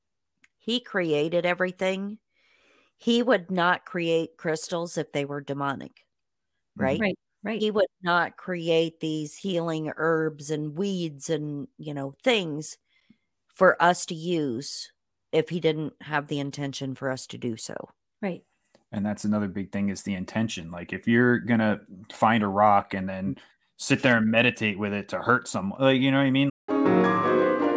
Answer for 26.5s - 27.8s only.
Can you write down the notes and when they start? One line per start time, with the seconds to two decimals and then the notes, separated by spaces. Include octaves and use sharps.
26.68 C#4 D#4 G#4
26.84 D#2 A2 F#3 A#3
27.04 C6 D6 G#6
27.23 B3 D#4 F#4 G#4 C5
27.39 B4 C5
27.59 D4 F4 A#4 D5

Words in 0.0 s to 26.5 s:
he created everything he would not create crystals if they were demonic mm-hmm. right Right. Right. he would not create these healing herbs and weeds and you know things for us to use if he didn't have the intention for us to do so right. and that's another big thing is the intention like if you're gonna find a rock and then sit there and meditate with it to hurt someone like you know what i mean